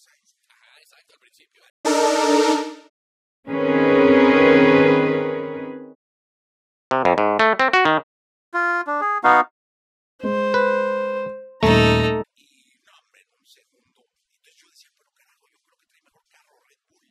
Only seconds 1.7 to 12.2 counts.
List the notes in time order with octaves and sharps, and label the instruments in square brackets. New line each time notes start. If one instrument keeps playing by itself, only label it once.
[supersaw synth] D4 D#4 A4 A#4
[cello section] D#3 C4 C#4 G#4 A#4 B4
[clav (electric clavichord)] C3
F2
G#2
A3
C4
F#4
D#3
[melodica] F4
D4
G#4
B3 D#4 F#4 F5
[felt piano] G#3 [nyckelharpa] C5
[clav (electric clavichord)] B4
[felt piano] D#1 [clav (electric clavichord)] A3 [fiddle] D#4 A4 [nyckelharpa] A#5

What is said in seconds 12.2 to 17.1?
Y no, hombre, en un segundo. Entonces yo decía, pero carajo, yo creo que trae mejor carro Red Bull.